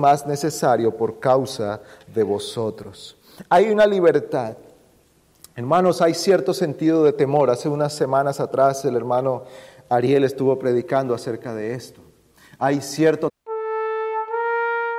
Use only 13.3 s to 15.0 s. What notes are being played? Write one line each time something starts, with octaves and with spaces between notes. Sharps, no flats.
A4
A#4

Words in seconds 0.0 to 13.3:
más necesario por causa de vosotros. Hay una libertad. Hermanos, hay cierto sentido de temor. Hace unas semanas atrás el hermano Ariel estuvo predicando acerca de esto. Hay cierto